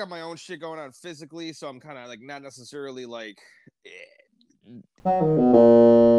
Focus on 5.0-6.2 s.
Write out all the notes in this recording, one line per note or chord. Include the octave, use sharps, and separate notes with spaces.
F#3
D#3
B2
A#2